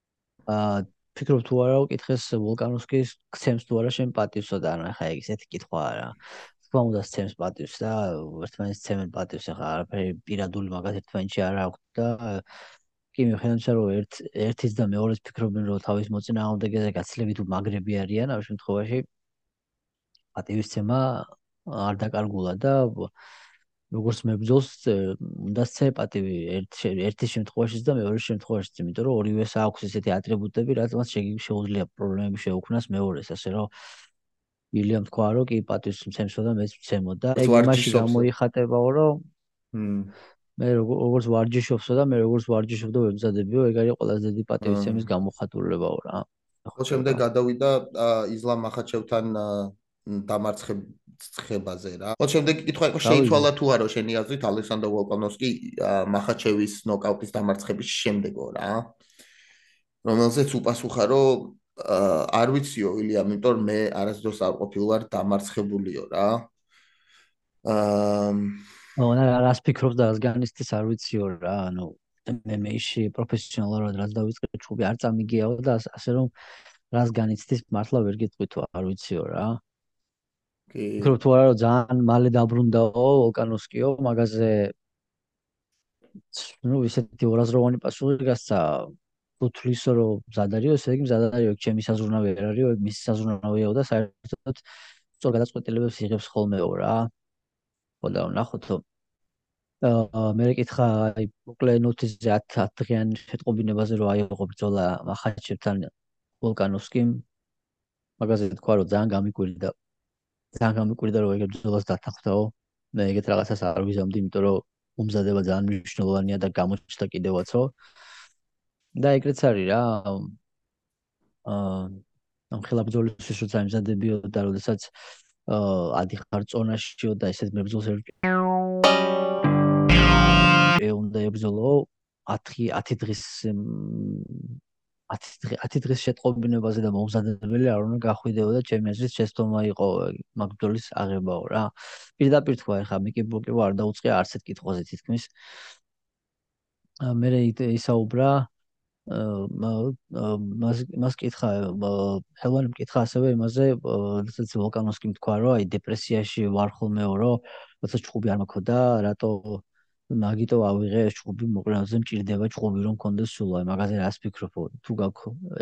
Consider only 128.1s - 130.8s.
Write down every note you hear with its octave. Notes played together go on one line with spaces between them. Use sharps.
F#3
G3 C#4 D#5
G2 D3
A1 F3